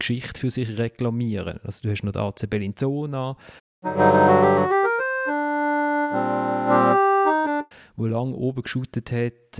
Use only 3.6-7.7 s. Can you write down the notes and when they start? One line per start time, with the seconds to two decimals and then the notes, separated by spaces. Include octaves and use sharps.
3.84 G2 D3 F#3 D#4
3.99 D#4
4.13 D#4
4.28 F#4
4.42 G4
4.56 F#4
4.70 G4
4.84 A#4
4.99 C5
5.27 D4
6.12 A#2 G3 C4
6.70 G4
7.26 D#4
7.45 D4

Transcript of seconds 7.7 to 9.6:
wo lange oben geschootet hat.